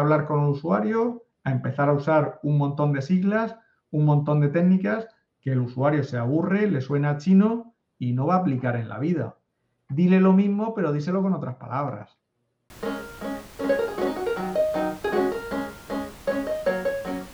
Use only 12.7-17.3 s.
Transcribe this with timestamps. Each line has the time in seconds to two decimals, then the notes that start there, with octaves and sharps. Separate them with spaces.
12.83 G#3 C#4 A#4
13.21 G#3 C#4
13.59 G#3 C#4 A#4
13.69 C#5
13.79 A#4
13.88 G#4
13.98 G#3 C#4 F#4
14.07 D#4
14.16 F#4
14.26 A#4
14.36 D#3 F#3
14.55 D#5
14.74 D#3 F#3 D#4
15.04 G#4
15.12 G#3 C#4 F#4
15.32 A#4
15.51 G#3 C#4
15.90 G#3 C#4
16.27 G#3 C#4 C#5
16.47 D#5
16.66 F#3 A#3 C#5
16.85 C#5
17.05 F#3 A#3 C#4